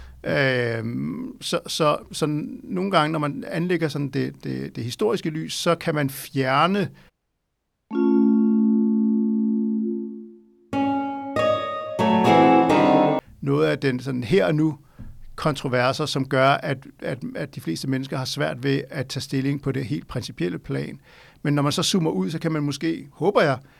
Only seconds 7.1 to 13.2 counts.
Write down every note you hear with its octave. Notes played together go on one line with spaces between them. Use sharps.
A3 C#4 F4
C#4
C#5 D#5
F#3 A3 C#5
E3 C4 E4 F#4 G#4 C#5
D3 D#3 G3 C4 D#4